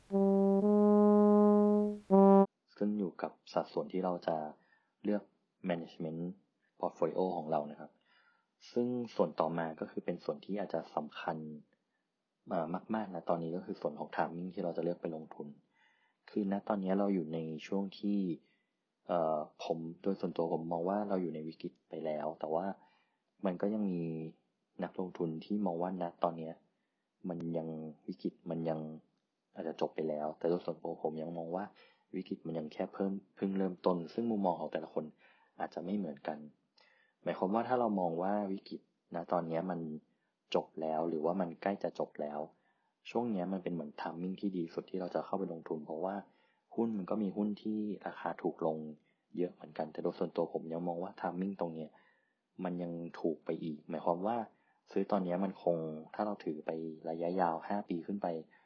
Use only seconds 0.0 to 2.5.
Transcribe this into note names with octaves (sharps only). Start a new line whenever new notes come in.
G3
G#3
G3